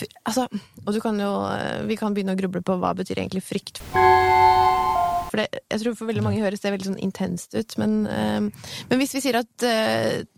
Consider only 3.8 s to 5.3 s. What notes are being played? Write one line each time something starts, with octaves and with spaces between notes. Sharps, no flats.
F#2 F#4 F#5 A5 C6 G#6
F5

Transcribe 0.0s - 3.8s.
altså Og du kan jo eh, Vi kan begynne å gruble på hva betyr egentlig frykt,